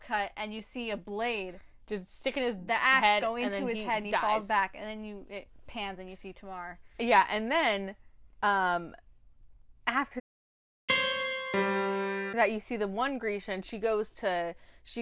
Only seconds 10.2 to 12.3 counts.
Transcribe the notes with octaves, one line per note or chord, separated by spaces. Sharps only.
C5 C#5
G3